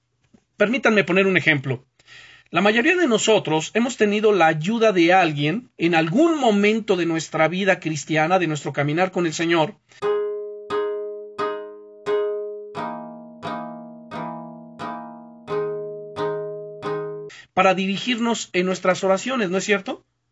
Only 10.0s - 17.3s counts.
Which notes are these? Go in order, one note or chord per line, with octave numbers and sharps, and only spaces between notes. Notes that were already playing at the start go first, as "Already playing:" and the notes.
G#3 D#4 G#4
G#3 D#4 G#4
G#3 D#4 G#4
G#3 D#4 G#4
E3 A#3 D#4
E3 A#3 D#4
E3 A#3 D#4
E3 A#3 D#4
D#3 G#3 D#4
D#3 G#3 D#4
D#3 G#3 D#4